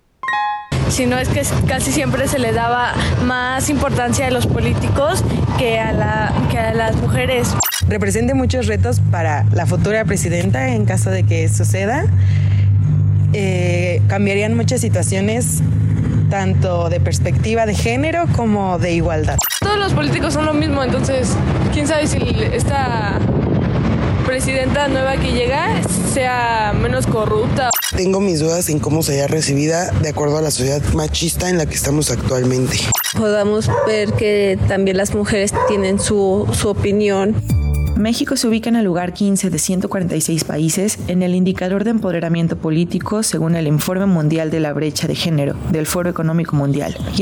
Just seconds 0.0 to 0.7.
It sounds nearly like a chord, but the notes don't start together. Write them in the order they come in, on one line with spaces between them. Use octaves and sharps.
C6 A#6 G#5